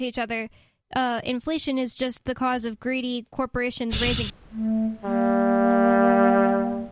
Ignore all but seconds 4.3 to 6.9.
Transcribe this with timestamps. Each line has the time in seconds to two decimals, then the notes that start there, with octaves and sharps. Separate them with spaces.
4.51 A3
5.04 G3 A#3